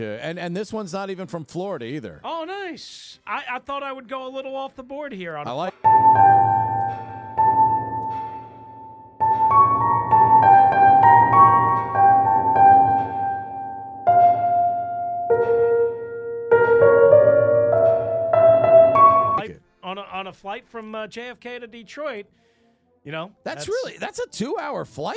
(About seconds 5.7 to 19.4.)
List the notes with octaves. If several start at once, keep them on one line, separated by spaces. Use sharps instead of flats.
A5
G5
A5
A5
C#6
A#5
A5
G5
G5
A#5
C#6
G5
A5
G5
F5
A#4
A#4
C#5
D5
E5
E5
E5
C#6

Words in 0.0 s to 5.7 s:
you, and and this one's not even from Florida either. Oh, nice. I, I thought I would go a little off the board here on I like